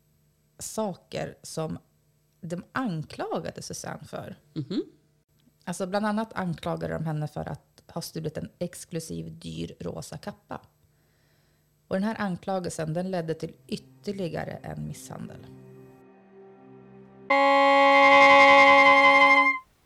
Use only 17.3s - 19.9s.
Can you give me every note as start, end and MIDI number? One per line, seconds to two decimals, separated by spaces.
17.31 19.50 61
17.31 19.54 84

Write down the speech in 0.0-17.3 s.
saker som de anklagade Susanne för. Alltså bland annat anklagade de henne för att ha stulit en exklusiv dyr rosa kappa. Och den här anklagelsen den ledde till ytterligare en misshandel.